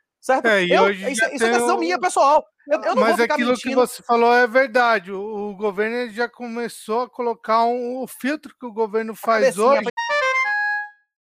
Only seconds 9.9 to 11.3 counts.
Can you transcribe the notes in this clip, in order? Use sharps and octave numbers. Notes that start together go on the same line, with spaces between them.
A#5
D5
C5
C6
G#5